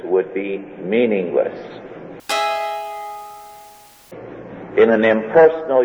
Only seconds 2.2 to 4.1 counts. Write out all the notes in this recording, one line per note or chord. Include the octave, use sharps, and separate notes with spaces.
G#4 D#5 E5